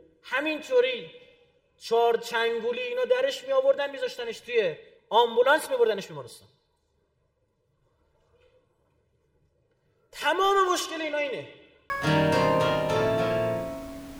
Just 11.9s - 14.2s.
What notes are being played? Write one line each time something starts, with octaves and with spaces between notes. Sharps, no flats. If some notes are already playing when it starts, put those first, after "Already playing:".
Already playing: C#5
F#2 D#3 G3 A#3 D#4
B2 G3 C4 D#4 C5
B2 G3 C4 D#4 A#4
A#2 F3 A#3 C#4 E4 A4
A#2 F3 A#3 C#4 E4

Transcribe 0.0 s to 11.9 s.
همینطوری چهار چنگولی اینا درش می آوردن میذاشتنش توی آمبولانس میبردنش بیمارستان. تمام مشکل اینا اینه.